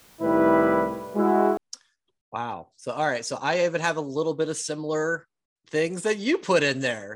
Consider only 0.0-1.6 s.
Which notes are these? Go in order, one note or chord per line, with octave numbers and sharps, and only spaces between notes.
C2 A2 D#3 G3 E4 B4
G#3 E4 F#4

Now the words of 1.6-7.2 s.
Wow. So all right. So I even have a little bit of similar things that you put in there.